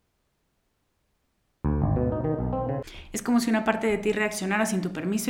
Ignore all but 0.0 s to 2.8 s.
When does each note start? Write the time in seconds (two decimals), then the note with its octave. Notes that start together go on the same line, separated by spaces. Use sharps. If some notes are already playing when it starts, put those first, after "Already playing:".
1.65 D2
1.82 G#1
1.96 B2
2.12 D#4
2.24 D#3
2.39 B1
2.53 C4
2.69 C#3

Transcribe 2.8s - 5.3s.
Es como si una parte de ti reaccionara sin tu permiso